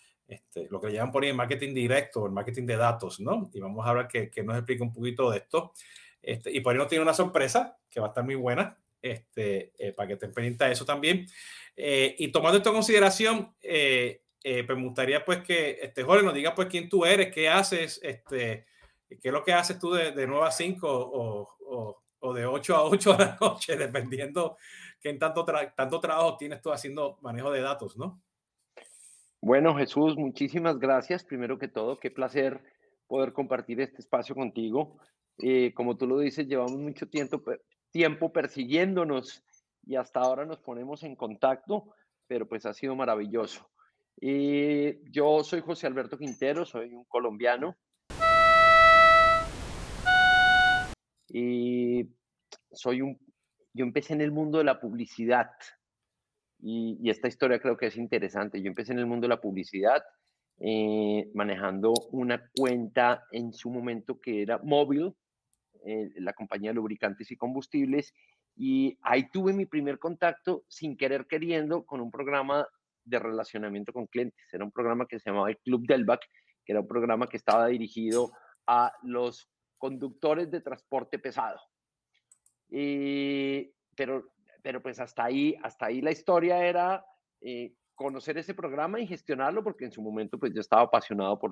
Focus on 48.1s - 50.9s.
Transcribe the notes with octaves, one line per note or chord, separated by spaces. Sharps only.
E5
F#5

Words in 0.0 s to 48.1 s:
Este, lo que llaman por ahí el marketing directo, el marketing de datos, ¿no? Y vamos a hablar que, que nos explique un poquito de esto. Este, y por ahí nos tiene una sorpresa que va a estar muy buena, este, eh, para que estén pendientes de eso también. Eh, y tomando esto en consideración, eh, pues me gustaría pues que, este, Jorge, nos diga pues quién tú eres, qué haces, este, qué es lo que haces tú de, de 9 a 5 o, o, o, de 8 a 8 de la noche, dependiendo qué tanto, tanto trabajo tienes tú haciendo manejo de datos, ¿no? Bueno, Jesús, muchísimas gracias. Primero que todo, qué placer poder compartir este espacio contigo. Eh, como tú lo dices, llevamos mucho tiempo, tiempo persiguiéndonos y hasta ahora nos ponemos en contacto, pero pues ha sido maravilloso. Eh, yo soy José Alberto Quintero, soy un colombiano